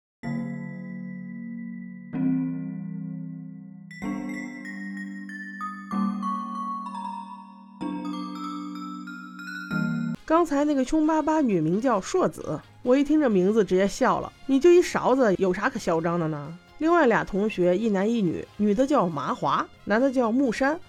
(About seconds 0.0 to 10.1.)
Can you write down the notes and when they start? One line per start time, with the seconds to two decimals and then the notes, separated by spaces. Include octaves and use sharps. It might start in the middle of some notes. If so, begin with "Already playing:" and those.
0.23 D3 F#3 A#3 B6
2.13 E3 G3 C4
3.91 B6
4.02 G3 B3 D4 C7
4.29 C7
4.34 B6
4.65 A#6
4.97 A#6
5.29 A6
5.61 D#6
5.91 G3 A#3 C#4 D6
6.23 C#6
6.55 C#6
6.86 B5
6.95 A#5
7.05 B5
7.81 F#3 B3 D4 A#5
8.05 D#6
8.13 D6
8.35 E6
8.44 D#6
8.75 E6
9.07 F6
9.39 F6
9.47 F#6
9.55 F6
9.71 E3 G3 A#3 F6